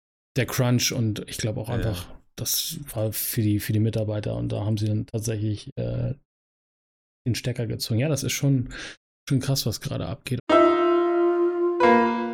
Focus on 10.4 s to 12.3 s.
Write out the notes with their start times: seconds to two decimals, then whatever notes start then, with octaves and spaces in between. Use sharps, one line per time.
10.49 D#4 F4 E5
11.80 A#3 B4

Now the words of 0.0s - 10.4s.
der Crunch und ich glaube auch einfach, das war für die, für die Mitarbeiter und da haben sie dann tatsächlich äh, den Stecker gezogen. Ja, das ist schon, schon krass, was gerade abgeht.